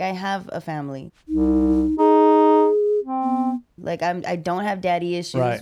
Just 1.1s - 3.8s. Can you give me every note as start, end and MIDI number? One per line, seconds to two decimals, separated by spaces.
1.29 1.88 36
1.29 1.95 63
1.99 2.69 63
1.99 2.99 68
3.04 3.51 60
3.23 3.55 59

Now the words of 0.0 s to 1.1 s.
I have a family.